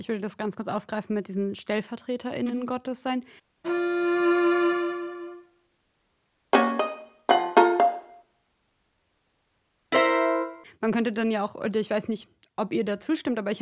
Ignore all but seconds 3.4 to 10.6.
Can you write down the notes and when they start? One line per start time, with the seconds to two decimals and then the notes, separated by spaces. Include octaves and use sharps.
3.65 F4 D5
6.53 A#3 C#4 F#4
6.79 D#5
7.29 F3 F#5
7.57 F4 A4 A#5
7.80 F5
9.92 E4 A#4 C5 E5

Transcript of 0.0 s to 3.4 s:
Ich will das ganz kurz aufgreifen mit diesen StellvertreterInnen mhm. Gottes sein.